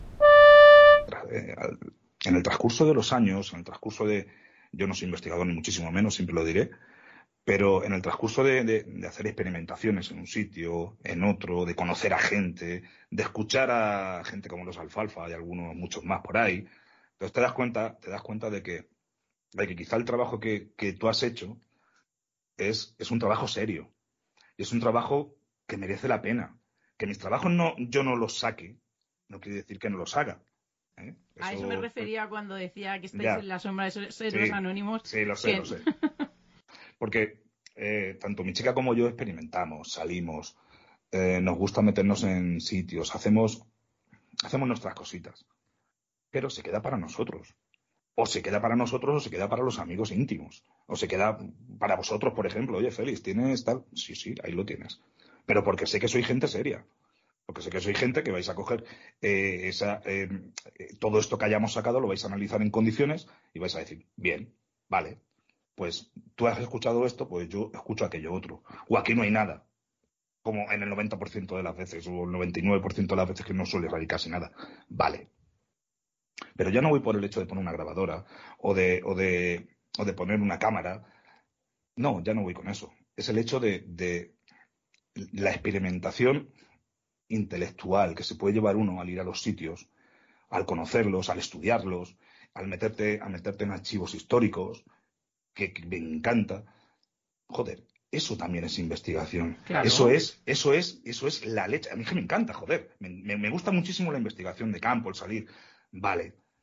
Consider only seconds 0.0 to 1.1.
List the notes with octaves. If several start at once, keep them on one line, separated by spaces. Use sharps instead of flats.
D5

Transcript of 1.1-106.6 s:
eh, al, en el transcurso de los años, en el transcurso de, yo no soy investigador ni muchísimo menos, siempre lo diré, pero en el transcurso de, hacer experimentaciones en un sitio, en otro, de conocer a gente, de escuchar a gente como los alfalfa y algunos muchos más por ahí, entonces te das cuenta, te das cuenta de que, de que quizá el trabajo que, que tú has hecho es, es un trabajo serio. Y es un trabajo que merece la pena. Que mis trabajos no, yo no los saque, no quiere decir que no los haga. ¿eh? A eso me refería cuando decía que estáis en la sombra de los anónimos. Sí, lo sé, lo sé. Porque eh, tanto mi chica como yo experimentamos, salimos, eh, nos gusta meternos en sitios, hacemos, hacemos nuestras cositas. Pero se queda para nosotros. O se queda para nosotros o se queda para los amigos íntimos. O se queda para vosotros, por ejemplo. Oye, Félix, ¿tienes tal? Sí, sí, ahí lo tienes. Pero porque sé que soy gente seria. Porque sé que soy gente que vais a coger eh, esa, eh, todo esto que hayamos sacado, lo vais a analizar en condiciones y vais a decir, bien, vale, pues tú has escuchado esto, pues yo escucho aquello otro. O aquí no hay nada, como en el 90% de las veces, o el 99% de las veces que no suele salir casi nada. Vale. Pero ya no voy por el hecho de poner una grabadora o de, o de, o de poner una cámara. No, ya no voy con eso. Es el hecho de, de la experimentación intelectual que se puede llevar uno al ir a los sitios, al conocerlos, al estudiarlos, al meterte, a meterte en archivos históricos, que, me encanta. Joder, eso también es investigación. Eso es, eso es, eso es la leche. A mí que me encanta, joder. Me, gusta muchísimo la investigación de campo, el salir. Vale.